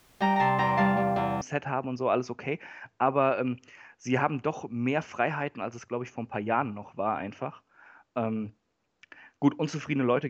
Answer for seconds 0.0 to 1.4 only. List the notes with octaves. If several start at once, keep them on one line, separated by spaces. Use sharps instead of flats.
G3 G5 A#5
C3 A5 A#5 C6
E2 G5 A#5
G3 F5 A5
G3
E2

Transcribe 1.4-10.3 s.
Set haben und so, alles okay. Aber ähm, sie haben doch mehr Freiheiten, als es, glaube ich, vor ein paar Jahren noch war, einfach. Ähm, Gut, unzufriedene Leute